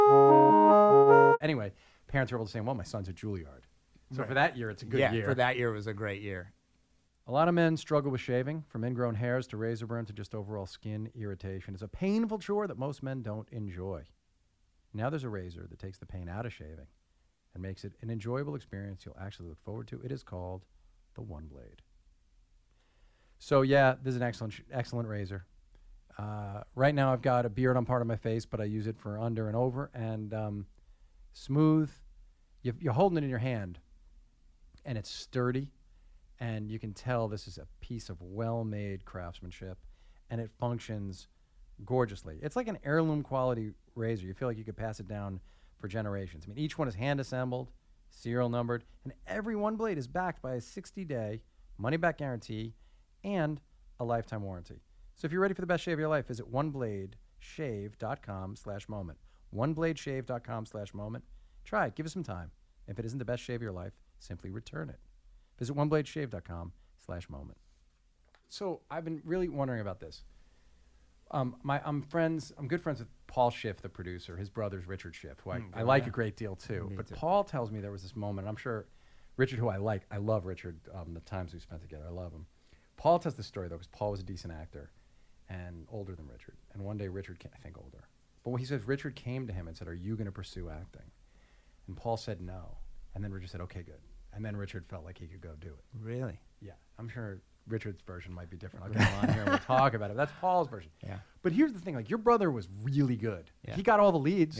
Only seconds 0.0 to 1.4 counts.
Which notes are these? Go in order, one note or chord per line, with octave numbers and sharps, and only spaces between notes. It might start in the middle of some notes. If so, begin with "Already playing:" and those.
Already playing: G#4
C#3
D#4
G#3
G#4
C#3
A#4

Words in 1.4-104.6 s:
Anyway, parents are able to say, "Well, my son's at Juilliard." So Right. for that year, it's a good yeah, year. for that year it was a great year. A lot of men struggle with shaving, from ingrown hairs to razor burn to just overall skin irritation. It's a painful chore that most men don't enjoy. Now there's a razor that takes the pain out of shaving and makes it an enjoyable experience you'll actually look forward to. It is called the One Blade. So yeah, this is an excellent, excellent razor. Uh, right now I've got a beard on part of my face, but I use it for under and over and um, smooth. You, you're holding it in your hand, and it's sturdy and you can tell this is a piece of well-made craftsmanship and it functions gorgeously. It's like an heirloom quality razor. You feel like you could pass it down for generations. I mean each one is hand assembled serial numbered and every one blade is backed by a 60-day money-back guarantee and a lifetime warranty so if you're ready for the best shave of your life visit onebladeshave.com slash moment onebladeshave.com slash moment try it give it some time if it isn't the best shave of your life simply return it Visit onebladeshave.com slash moment. So I've been really wondering about this. Um, my, I'm friends, I'm good friends with Paul Schiff, the producer. His brother's Richard Schiff, who I, Mm, I like yeah. a great deal too. Me but too. Paul tells me there was this moment, I'm sure Richard, who I like, I love Richard, um, the times we spent together, I love him. Paul tells the story though, because Paul was a decent actor and older than Richard. And one day Richard, ca- I think older. But he says Richard came to him and said, Are you going to pursue acting? And Paul said no. And then Richard said, Okay, good. And then Richard felt like he could go do it. Really? Yeah, I'm sure Richard's version might be different. I'll him on here and we'll talk about it. That's Paul's version. Yeah. But here's the thing: like your brother was really good. Yeah. He got all the leads.